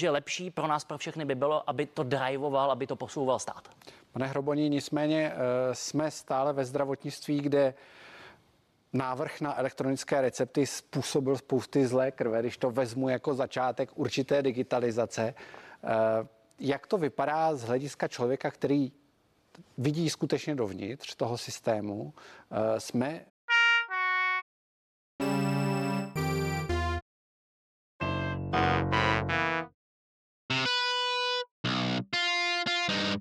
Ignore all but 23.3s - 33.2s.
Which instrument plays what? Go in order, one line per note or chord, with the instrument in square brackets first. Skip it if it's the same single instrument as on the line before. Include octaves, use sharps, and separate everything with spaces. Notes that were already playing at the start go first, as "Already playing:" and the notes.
[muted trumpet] A#4
F#4
[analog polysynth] C#3 G3 E7 [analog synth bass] C#4
[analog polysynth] F2 G4 D7 [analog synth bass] D#3
[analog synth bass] E2 [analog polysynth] F4
[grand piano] F#1 E7 [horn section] D4 E4 C5
[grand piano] F#1 [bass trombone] E2 [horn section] A#3 B3 F4
[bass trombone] A2 [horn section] C5 B5
[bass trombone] E3 [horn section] A#3 B3
[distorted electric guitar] C3
B4
B1
F4
F4
G2 D#4